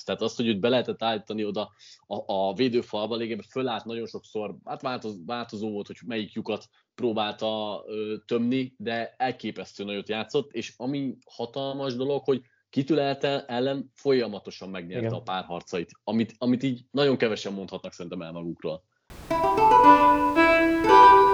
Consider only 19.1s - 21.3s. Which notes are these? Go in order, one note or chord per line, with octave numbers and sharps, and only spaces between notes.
E4
G4
A4
B4
D4 B4
E4
A4
G4 B4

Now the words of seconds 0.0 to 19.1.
Tehát azt, hogy őt be lehetett állítani oda a, a védőfalba, lényegében fölállt nagyon sokszor, hát változ, változó volt, hogy melyik lyukat próbálta ö, tömni, de elképesztő nagyot játszott, és ami hatalmas dolog, hogy kitülelte ellen folyamatosan megnyerte Igen. a párharcait, amit, amit így nagyon kevesen mondhatnak szerintem el magukról.